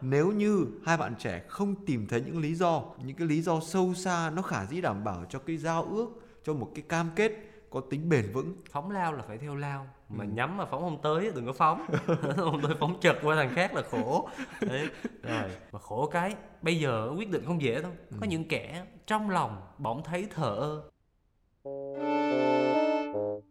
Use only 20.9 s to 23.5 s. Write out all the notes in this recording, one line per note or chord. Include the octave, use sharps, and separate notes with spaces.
C#3
D4 A4
C3
D#4
G#2